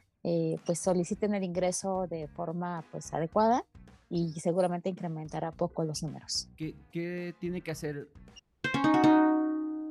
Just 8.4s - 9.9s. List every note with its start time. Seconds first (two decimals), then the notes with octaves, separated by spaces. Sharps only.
8.64 C5
8.74 C#4
8.84 D#4
8.94 F#4
9.04 D#4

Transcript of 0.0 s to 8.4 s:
eh, pues soliciten el ingreso de forma pues adecuada y seguramente incrementará poco los números. ¿Qué, tiene que hacer